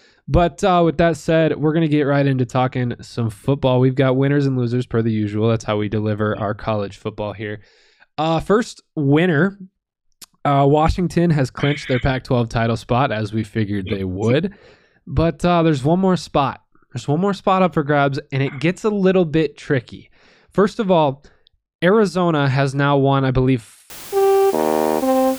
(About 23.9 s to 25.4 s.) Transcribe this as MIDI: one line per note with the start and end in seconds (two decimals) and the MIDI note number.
24.13 24.52 67
24.53 24.98 39
25.02 25.30 60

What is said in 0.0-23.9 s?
But uh, with that said, we're going to get right into talking some football. We've got winners and losers per the usual. That's how we deliver our college football here. Uh, first winner uh, Washington has clinched their Pac 12 title spot as we figured they would. But uh, there's one more spot. There's one more spot up for grabs, and it gets a little bit tricky. First of all, Arizona has now won, I believe,